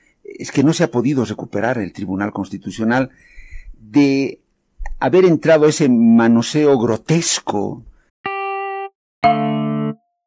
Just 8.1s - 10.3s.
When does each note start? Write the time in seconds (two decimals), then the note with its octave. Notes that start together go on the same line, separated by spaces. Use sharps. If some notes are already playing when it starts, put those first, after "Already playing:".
8.26 G4
9.24 D3 A3 F5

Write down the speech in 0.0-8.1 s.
es que no se ha podido recuperar el Tribunal Constitucional de haber entrado ese manoseo grotesco